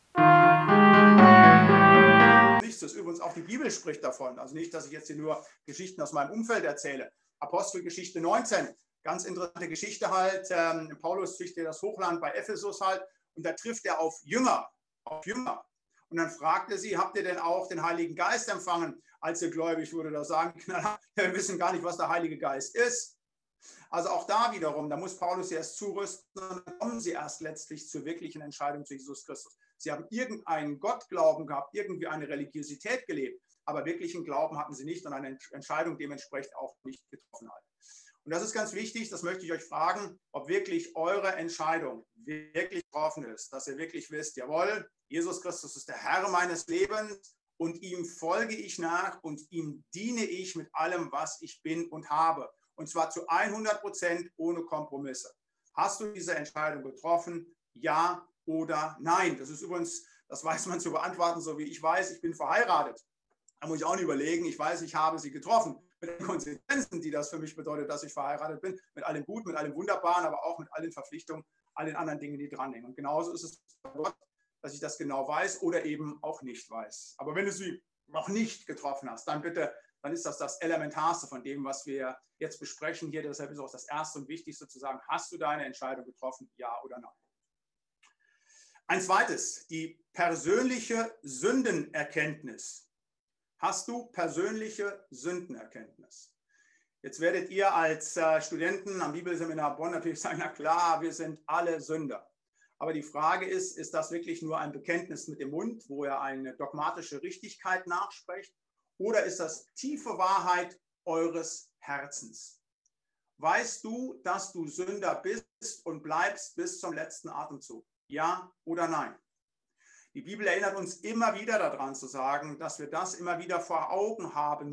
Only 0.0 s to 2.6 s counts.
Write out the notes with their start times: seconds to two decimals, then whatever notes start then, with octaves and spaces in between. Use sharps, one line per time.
0.16 D#3 F4
0.43 D#3
0.68 G#3 G4
0.93 G#3
1.18 A2 F#4
1.43 E3
1.69 G3 G4
1.95 A2
2.20 A#3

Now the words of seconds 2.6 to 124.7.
nicht so ist. Übrigens auch die Bibel spricht davon. Also nicht, dass ich jetzt hier nur Geschichten aus meinem Umfeld erzähle. Apostelgeschichte 19, Ganz interessante Geschichte halt. Ähm, Paulus züchtet das Hochland bei Ephesus halt und da trifft er auf Jünger, auf Jünger. Und dann fragt er sie, habt ihr denn auch den Heiligen Geist empfangen, als ihr gläubig wurde? Da sagen, wir wissen gar nicht, was der Heilige Geist ist. Also auch da wiederum, da muss Paulus sie erst zurüsten und dann kommen sie erst letztlich zur wirklichen Entscheidung zu Jesus Christus. Sie haben irgendeinen Gottglauben gehabt, irgendwie eine Religiosität gelebt, aber wirklichen Glauben hatten sie nicht und eine Entscheidung dementsprechend auch nicht getroffen halt. Und das ist ganz wichtig, das möchte ich euch fragen, ob wirklich eure Entscheidung wirklich getroffen ist, dass ihr wirklich wisst, jawohl, Jesus Christus ist der Herr meines Lebens und ihm folge ich nach und ihm diene ich mit allem, was ich bin und habe. Und zwar zu 100 Prozent ohne Kompromisse. Hast du diese Entscheidung getroffen? Ja oder nein? Das ist übrigens, das weiß man zu beantworten, so wie ich weiß, ich bin verheiratet. Da muss ich auch nicht überlegen, ich weiß, ich habe sie getroffen mit den Konsequenzen, die das für mich bedeutet, dass ich verheiratet bin, mit allem Guten, mit allem Wunderbaren, aber auch mit allen Verpflichtungen, all den anderen Dingen, die dranhängen. Und genauso ist es bei Gott, dass ich das genau weiß oder eben auch nicht weiß. Aber wenn du sie noch nicht getroffen hast, dann bitte, dann ist das das Elementarste von dem, was wir jetzt besprechen hier. Deshalb ist auch das Erste und Wichtigste zu sagen, hast du deine Entscheidung getroffen, ja oder nein? Ein zweites, die persönliche Sündenerkenntnis. Hast du persönliche Sündenerkenntnis? Jetzt werdet ihr als äh, Studenten am Bibelseminar Bonn natürlich sagen, na klar, wir sind alle Sünder. Aber die Frage ist, ist das wirklich nur ein Bekenntnis mit dem Mund, wo er eine dogmatische Richtigkeit nachspricht? Oder ist das tiefe Wahrheit eures Herzens? Weißt du, dass du Sünder bist und bleibst bis zum letzten Atemzug? Ja oder nein? Die Bibel erinnert uns immer wieder daran zu sagen, dass wir das immer wieder vor Augen haben